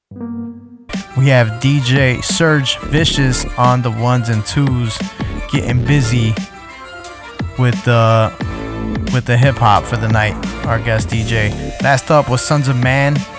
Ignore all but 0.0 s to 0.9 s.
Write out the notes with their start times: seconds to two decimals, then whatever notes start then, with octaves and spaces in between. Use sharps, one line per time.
0.11 G2
0.16 B3
0.21 A#3